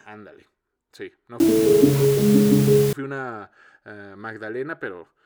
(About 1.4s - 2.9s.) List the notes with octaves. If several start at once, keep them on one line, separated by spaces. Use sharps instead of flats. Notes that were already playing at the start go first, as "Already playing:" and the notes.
Already playing: C#4 E4
A3
G#4
C#3
G#4
G#3
C#4
C#3
G#4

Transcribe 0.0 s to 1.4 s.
ándale. Sí, no